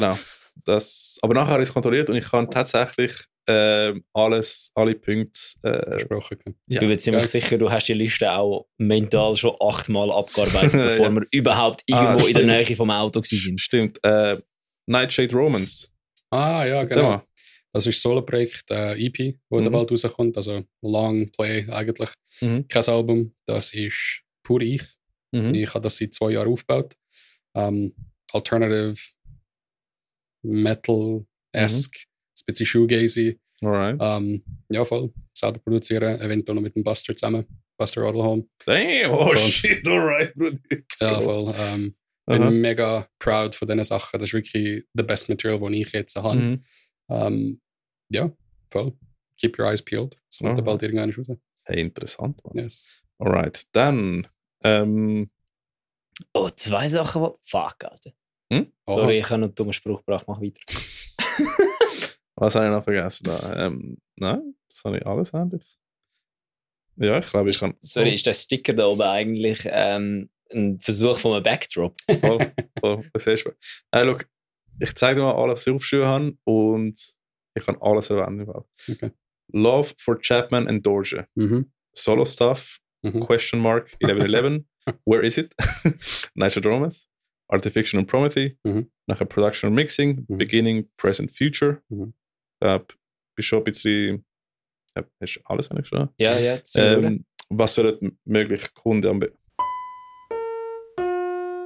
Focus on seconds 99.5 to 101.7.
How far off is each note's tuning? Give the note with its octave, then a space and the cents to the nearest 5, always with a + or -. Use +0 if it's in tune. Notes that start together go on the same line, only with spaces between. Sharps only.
B5 +20
A#4 -45
F4 +40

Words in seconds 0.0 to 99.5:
Genau. Das, aber nachher habe ich es kontrolliert und ich kann tatsächlich ähm, alles, alle Punkte. Äh, Besprochen. können. Ich bin mir ziemlich Geil. sicher, du hast die Liste auch mental schon achtmal abgearbeitet, Ja. bevor wir überhaupt Ah, irgendwo in der. Nähe vom Auto waren. stimmt. Äh, Nightshade Romans. Ah, ja, genau. Das ist Solo-Projekt äh, EP, wo Mhm. der bald rauskommt. Also Long Play eigentlich. Mhm. Kein Album. Das ist pur ich. Mhm. Ich habe das seit zwei Jahren aufgebaut. Ähm, Alternative Metal-esque, ein bisschen Shoegazy. Alright. Ähm, ja, voll. Selber produzieren, eventuell noch mit dem Buster zusammen. Buster Rodelholm. Damn, oh Voll. shit, alright, Bruder. Ja, voll. Ähm, Aha. bin mega proud von diesen Sachen. Das ist wirklich the best material, das ich jetzt habe. Mhm. Ähm, ja, voll. Keep your eyes peeled. Es kommt Aha. bald irgendwann raus. Hey, interessant, man. Yes. Alright, dann. Ähm, Oh, zwei Sachen, wo... Fuck, Alter. Hm? Sorry, ich habe einen dummen Spruch gebracht, mach weiter. was habe ich noch vergessen? Ähm, nein, das habe ich alles eigentlich. Ja, ich glaube, ich kann. Sorry, ist der Sticker da oben eigentlich ähm, ein Versuch von einem Backdrop? Voll, voll. Das siehst du. Hey, look, ich zeige dir mal alles, was ich aufgeschrieben habe und ich kann alles erwähnen. Okay. Love for Chapman and Dorje. Mhm. Solo Stuff, Mhm. Question Mark 1111. Where is it? Nice Romance. Artifiction and Promethe. Mhm. Nachher Production and Mixing. Mhm. Beginning, Present, Future. Mhm. Äh, bist schon ein bisschen. Ja, hast du alles schon? Ja, ja, ähm, was sollten mögliche Kunden am